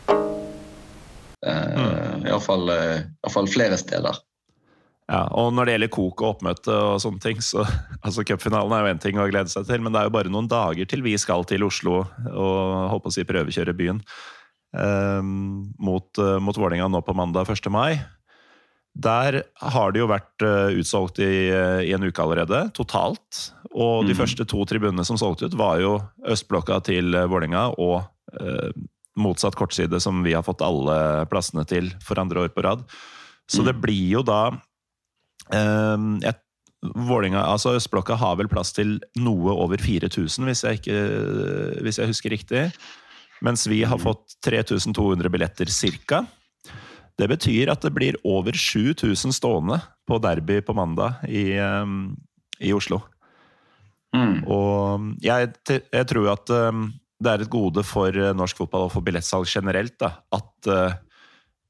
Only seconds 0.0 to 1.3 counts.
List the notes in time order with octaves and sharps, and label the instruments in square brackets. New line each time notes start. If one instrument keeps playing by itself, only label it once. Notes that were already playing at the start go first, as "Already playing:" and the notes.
[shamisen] D#3 G#3 D4